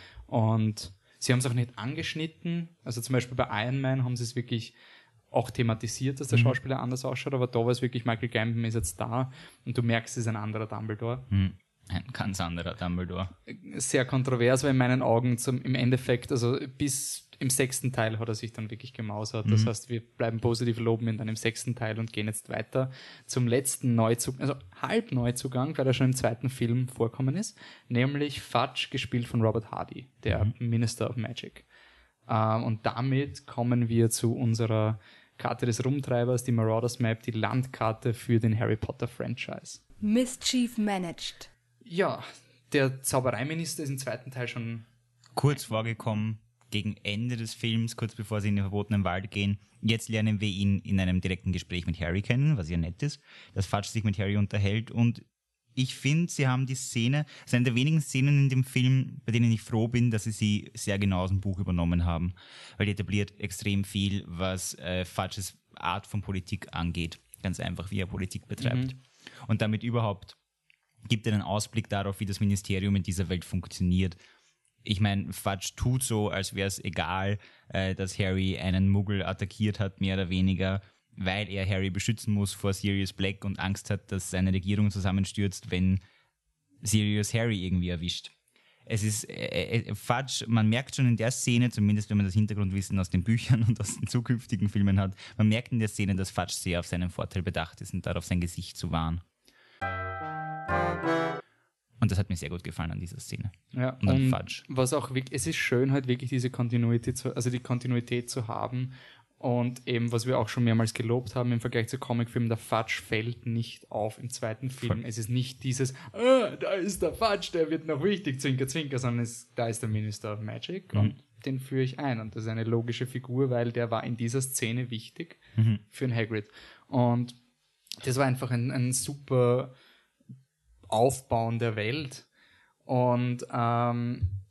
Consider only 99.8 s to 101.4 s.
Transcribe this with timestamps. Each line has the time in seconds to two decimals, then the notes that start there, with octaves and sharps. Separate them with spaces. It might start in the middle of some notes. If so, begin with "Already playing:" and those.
99.81 F#2 D#5 E5 G5
100.20 D#3
100.68 F2 D#3 F3 G3 D4 F4 G4 D5
101.03 C#3 E3 E4 E5 F#5